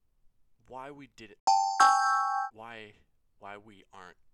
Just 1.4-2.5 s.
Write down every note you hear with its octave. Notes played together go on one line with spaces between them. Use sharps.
G5 A5
G5 G#5 C#6 E6 G6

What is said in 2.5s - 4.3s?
Why why we aren't